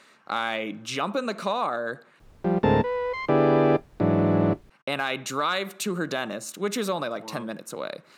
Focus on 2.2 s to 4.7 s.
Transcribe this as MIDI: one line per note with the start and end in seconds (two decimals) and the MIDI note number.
2.44 2.58 53
2.44 2.58 55
2.63 2.81 38
2.63 2.81 45
2.63 2.81 56
2.63 2.81 60
2.63 2.81 70
2.63 2.81 81
2.84 3.12 71
3.13 3.25 84
3.29 3.76 50
3.29 3.76 59
3.29 3.76 64
3.29 3.76 67
3.29 3.76 68
3.29 3.76 74
4.00 4.53 44
4.00 4.53 52
4.00 4.53 54
4.00 4.53 62